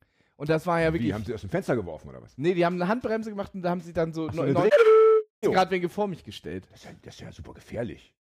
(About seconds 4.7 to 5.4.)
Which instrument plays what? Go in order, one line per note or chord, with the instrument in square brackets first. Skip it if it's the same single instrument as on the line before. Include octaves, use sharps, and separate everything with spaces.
[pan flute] D5
A#4
A4